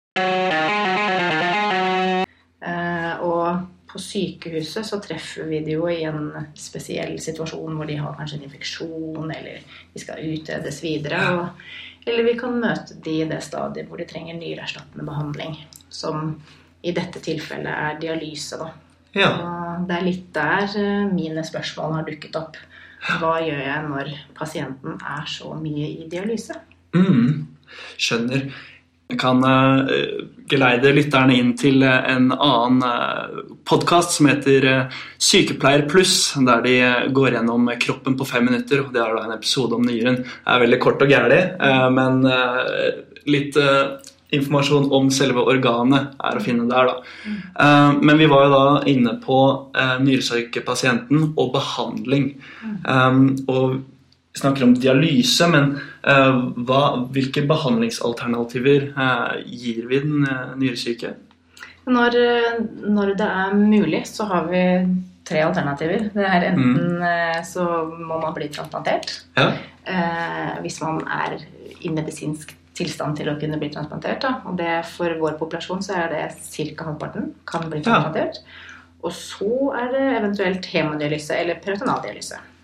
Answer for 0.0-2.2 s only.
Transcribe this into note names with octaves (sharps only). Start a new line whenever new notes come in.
F#3
D#3
G#3
F#3
G#3
F#3
F3
D#3
F3
G#3
F#3